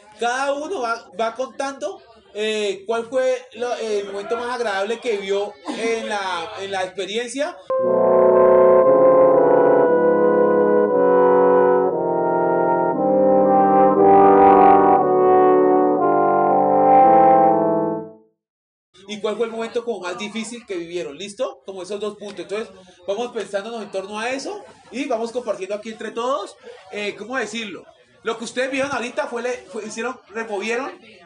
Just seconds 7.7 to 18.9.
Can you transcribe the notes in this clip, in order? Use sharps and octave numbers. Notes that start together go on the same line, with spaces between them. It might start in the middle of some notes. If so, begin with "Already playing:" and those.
Already playing: C5
B2 F#3 A3
C5
D2 C#3 F3 A3 C4 C5
B4
G#2 F3 G#3 B3
F#2 C#3 F#3 B4
F2 C3 D#3 A#4
G2 D#3 G3 C4
G4
G2 D#3 G3 B3 G4
F#4
D2 D3 F#3 B3 F#4
G2 D3 G3 F4
C4
G#2 E3 A3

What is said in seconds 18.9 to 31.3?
y cuál fue el momento como más difícil que vivieron. ¿Listo? Como esos dos puntos. Entonces vamos pensándonos en torno a eso y vamos compartiendo aquí entre todos, eh, ¿cómo decirlo? Lo que ustedes vieron ahorita fue, le, fue- hicieron, removieron,